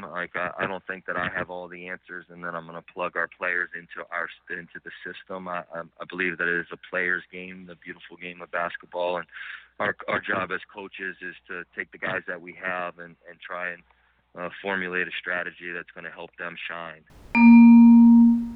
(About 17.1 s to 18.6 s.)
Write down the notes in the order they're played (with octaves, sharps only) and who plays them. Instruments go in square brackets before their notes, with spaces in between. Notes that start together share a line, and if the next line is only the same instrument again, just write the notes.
[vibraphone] A#3